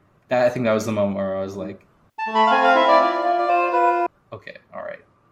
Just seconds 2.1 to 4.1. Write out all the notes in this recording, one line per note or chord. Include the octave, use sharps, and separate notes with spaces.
A5
A3
B5
F5
C4 G#5
F5
E4 E5
D5
F4
F4
D5
F4 C5
F4 B4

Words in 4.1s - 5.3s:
okay, all right.